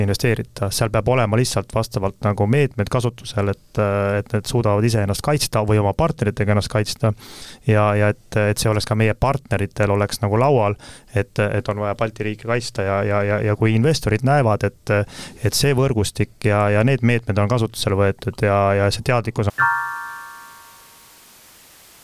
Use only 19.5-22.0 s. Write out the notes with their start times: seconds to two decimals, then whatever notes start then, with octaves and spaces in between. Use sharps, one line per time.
19.58 A#5 C#6 D6 F6 G6 A6